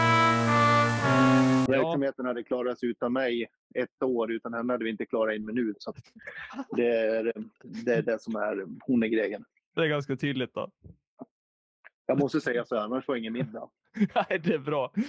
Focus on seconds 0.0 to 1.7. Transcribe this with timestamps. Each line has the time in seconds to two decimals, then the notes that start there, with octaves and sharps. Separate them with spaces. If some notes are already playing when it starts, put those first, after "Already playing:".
Already playing: A#2 E4
0.47 D4
1.02 C3 C#4